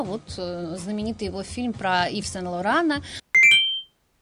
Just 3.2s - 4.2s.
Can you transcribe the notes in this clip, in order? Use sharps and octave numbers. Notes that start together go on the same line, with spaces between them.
C7
D7
G7